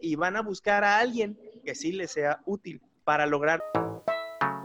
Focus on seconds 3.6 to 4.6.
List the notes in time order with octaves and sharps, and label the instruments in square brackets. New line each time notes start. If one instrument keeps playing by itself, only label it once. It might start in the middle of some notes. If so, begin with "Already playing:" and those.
Already playing: [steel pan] D#5
[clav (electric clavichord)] A1 G#2 E3
[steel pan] E5
[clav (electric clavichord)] C#3 F#3 A3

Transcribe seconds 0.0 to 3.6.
y van a buscar a alguien que sí les sea útil para lograr